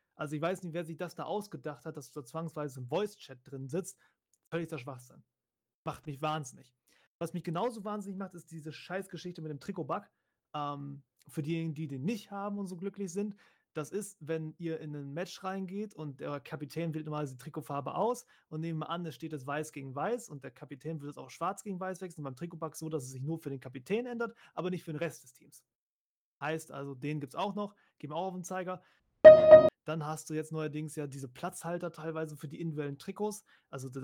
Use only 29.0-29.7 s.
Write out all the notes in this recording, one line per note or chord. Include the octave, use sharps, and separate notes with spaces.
D#5
D#5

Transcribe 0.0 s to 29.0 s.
Also ich weiß nicht, wer sich das da ausgedacht hat, dass du da zwangsweise im Voice-Chat drin sitzt. Völliger Schwachsinn. Macht mich wahnsinnig. Was mich genauso wahnsinnig macht, ist diese Scheißgeschichte mit dem Trikot-Bug. Ähm, für diejenigen, die den nicht haben und so glücklich sind, das ist, wenn ihr in ein Match reingeht und der Kapitän wählt normalerweise die Trikotfarbe aus und nehmen wir an, es steht jetzt weiß gegen weiß und der Kapitän wird es auch schwarz gegen weiß wechseln. Beim Trikotbug so, dass es sich nur für den Kapitän ändert, aber nicht für den Rest des Teams. Heißt also, den gibt es auch noch, geben auch auf den Zeiger.